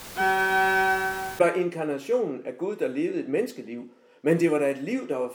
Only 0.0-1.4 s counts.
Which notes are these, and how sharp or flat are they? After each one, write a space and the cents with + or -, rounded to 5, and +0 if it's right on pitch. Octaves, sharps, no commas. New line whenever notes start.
F#3 +45 G5 -45